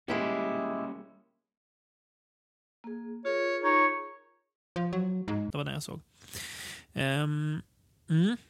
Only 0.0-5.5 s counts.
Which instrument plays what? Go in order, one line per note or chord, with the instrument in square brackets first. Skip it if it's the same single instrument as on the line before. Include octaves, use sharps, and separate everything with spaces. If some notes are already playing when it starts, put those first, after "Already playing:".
[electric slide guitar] G3 A#3 C#4 [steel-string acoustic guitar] G#3 E4 G4
[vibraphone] A#3 G#4
[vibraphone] F4 G#4 A#4 [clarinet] C#5
[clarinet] D#4 [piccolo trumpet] C#5
[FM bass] F3
F#3
G#2